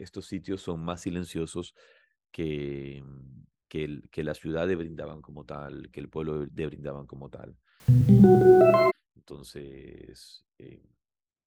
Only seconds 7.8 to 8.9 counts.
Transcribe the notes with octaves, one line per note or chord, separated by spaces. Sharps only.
B2
G3
F#4
F#4
E5
C6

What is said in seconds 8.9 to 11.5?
Entonces, eh,